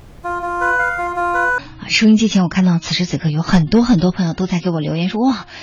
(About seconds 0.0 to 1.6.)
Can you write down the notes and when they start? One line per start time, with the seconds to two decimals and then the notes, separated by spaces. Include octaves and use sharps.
0.24 F4
0.43 F4
0.61 B4
0.79 F5
0.98 F4
1.16 F4
1.34 B4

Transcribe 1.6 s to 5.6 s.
啊，收音机前我看到此时此刻有很多很多朋友都在给我留言说哇，